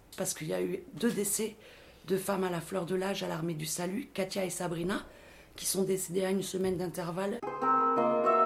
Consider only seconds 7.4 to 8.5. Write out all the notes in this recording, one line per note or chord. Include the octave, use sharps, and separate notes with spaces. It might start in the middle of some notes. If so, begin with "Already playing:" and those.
G#4 C5
C4 A#4
B5
A#3 F4 D#5
F#4 C#5 E5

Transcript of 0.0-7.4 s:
Parce qu'il y a eu deux décès de femmes à la fleur de l'âge à l'armée du salut, Katia et Sabrina, qui sont décédées à une semaine d'intervalle.